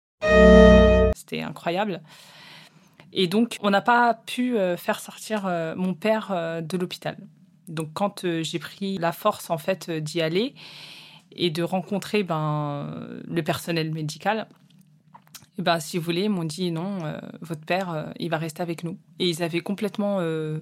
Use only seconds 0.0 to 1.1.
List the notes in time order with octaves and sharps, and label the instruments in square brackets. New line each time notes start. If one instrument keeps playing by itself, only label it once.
[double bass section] B1 F#2 A3 [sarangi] D#5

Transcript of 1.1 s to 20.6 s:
C'était incroyable. Et donc, on n'a pas pu euh, faire sortir euh, mon père euh, de l'hôpital. Donc, quand j'ai pris la force, en fait, d'y aller et de rencontrer ben, le personnel médical, eh ben, si vous voulez, ils m'ont dit non, votre père, il va rester avec nous. Et ils avaient complètement